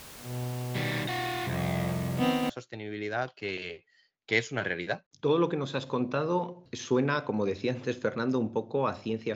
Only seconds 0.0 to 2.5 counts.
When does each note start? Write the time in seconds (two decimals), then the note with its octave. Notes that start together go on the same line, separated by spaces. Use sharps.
0.22 B2
0.75 D#3 G3
1.08 F4 F#5
1.46 C2 F2
2.17 D#3 B3 C4